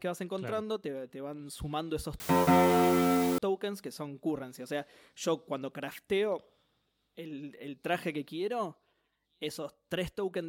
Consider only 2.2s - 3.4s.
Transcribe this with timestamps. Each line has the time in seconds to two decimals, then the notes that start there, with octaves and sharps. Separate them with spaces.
2.29 F2
2.47 F2